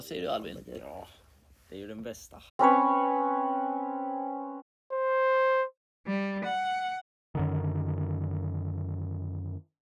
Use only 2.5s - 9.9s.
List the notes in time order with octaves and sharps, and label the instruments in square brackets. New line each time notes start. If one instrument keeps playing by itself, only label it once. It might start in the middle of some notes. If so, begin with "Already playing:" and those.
[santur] C4 C#4 B4 C#5
[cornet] C5
[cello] G3
F#5
[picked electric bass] F#2 D3 D#3